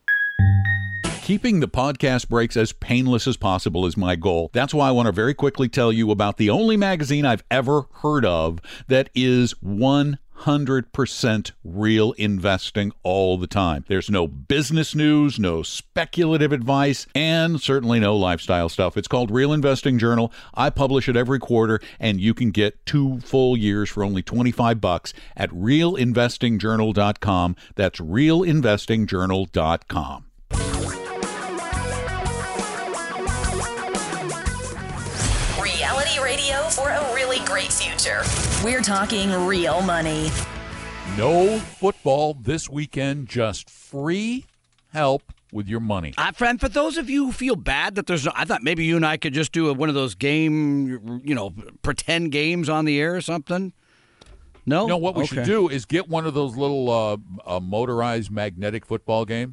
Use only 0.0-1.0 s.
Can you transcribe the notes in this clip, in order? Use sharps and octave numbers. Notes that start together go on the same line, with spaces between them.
G#6
G2
A#6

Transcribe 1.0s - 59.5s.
Keeping the podcast breaks as painless as possible is my goal. That's why I want to very quickly tell you about the only magazine I've ever heard of that is 100% real investing all the time. There's no business news, no speculative advice, and certainly no lifestyle stuff. It's called Real Investing Journal. I publish it every quarter, and you can get two full years for only 25 bucks at realinvestingjournal.com. That's realinvestingjournal.com. future. We're talking real money. No football this weekend, just free help with your money. I, and for those of you who feel bad that there's no, I thought maybe you and I could just do a, one of those game, you know, pretend games on the air or something. No, No, what we Okay. should do is get one of those little uh, uh, motorized magnetic football games.